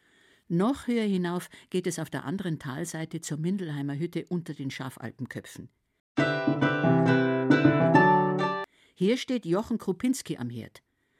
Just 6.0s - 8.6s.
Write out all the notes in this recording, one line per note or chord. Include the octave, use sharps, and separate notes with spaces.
D3 C4 G4 B4 E5
D3
D3 C4 G4 B4 E5
C3 E3
C3 C4 E4 B4
D3 C4 E4 B4
D3
C3 E3
D3 F#3 G4 D5 A5
G4 D5 A5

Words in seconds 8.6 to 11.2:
Hier steht Jochen Krupinski am Herd.